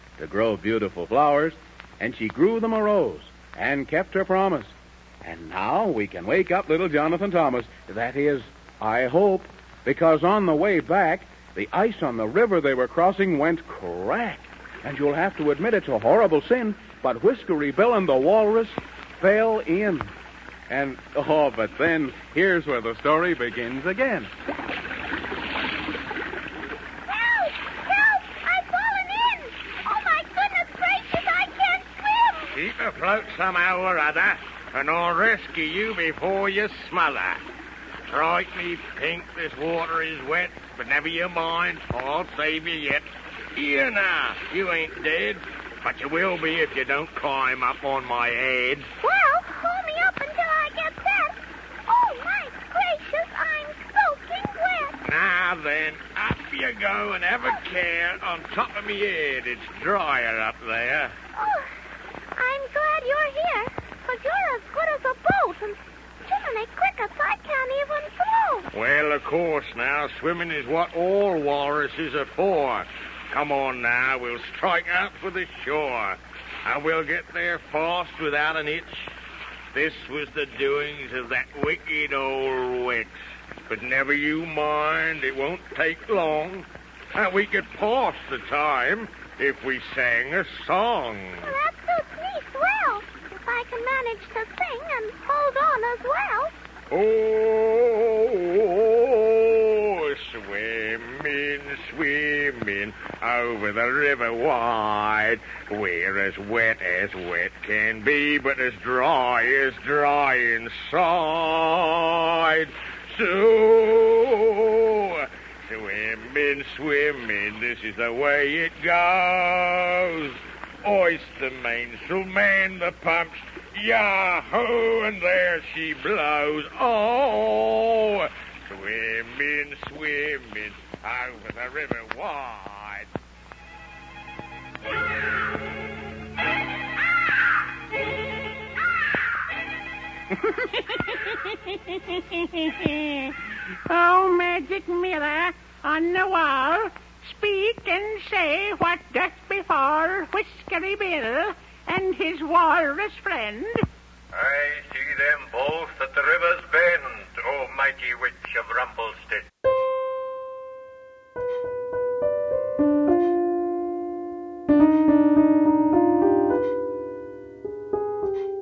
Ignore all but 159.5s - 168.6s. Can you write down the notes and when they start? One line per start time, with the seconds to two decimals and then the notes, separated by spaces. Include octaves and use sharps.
159.64 C5
161.36 B4
161.64 B4
161.93 B4
162.22 D5
162.51 C5
162.79 D4
163.08 F4
164.69 D4
164.80 D#4
165.08 D4
165.36 D#4
165.65 D#4
165.93 F4
166.22 G4
166.50 B4
167.64 G#4
167.93 G#4
168.23 G4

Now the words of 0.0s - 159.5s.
to grow beautiful flowers, and she grew them a rose and kept her promise. And now we can wake up little Jonathan Thomas. That is, I hope, because on the way back, the ice on the river they were crossing went crack. And you'll have to admit it's a horrible sin, but Whiskery Bill and the walrus fell in. And, oh, but then here's where the story begins again. Help! Help! I've fallen in! Oh, my goodness gracious, I can't swim! Keep afloat somehow or other, and I'll rescue you before you smother. Strike me pink, this water is wet, but never you mind, I'll save you yet. Here now, you ain't dead, but you will be if you don't climb up on my head. Well, pull me up until I get set. Oh, my gracious, I'm soaking wet. Now then, up you go and have a care on top of me head. It's drier up there. Oh, I'm glad you're here, because you're as good as a boat, and Jiminy Crickets, I can't even float. Well, of course now, swimming is what all walruses are for. Come on now, we'll strike out for the shore. And we'll get there fast without an itch. This was the doings of that wicked old witch. But never you mind, it won't take long. And we could pass the time if we sang a song. Oh, well, that suits me swell, if I can manage to sing and hold on as well. Oh, swimming, swimming over the river wide. We're as wet as wet can be, but as dry as dry inside. So, swimming, swimming, this is the way it goes. Oyster mainsail, man the pumps, yahoo, and there she blows. Oh, swimming, swimming over the river wide. oh, magic mirror on the wall, speak and say what doth befall Whiskery Bill and his walrus friend. I see them both at the river's bend, O mighty witch of Rumplestitch.